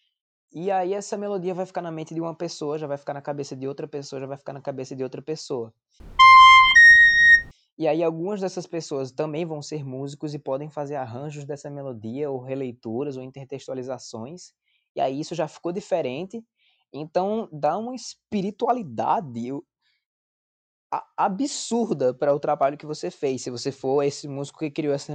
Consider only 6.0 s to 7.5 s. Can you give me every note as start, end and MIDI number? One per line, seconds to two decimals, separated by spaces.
6.19 6.71 84
6.75 7.34 94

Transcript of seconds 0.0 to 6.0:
E aí essa melodia vai ficar na mente de uma pessoa, já vai ficar na cabeça de outra pessoa, já vai ficar na cabeça de outra pessoa.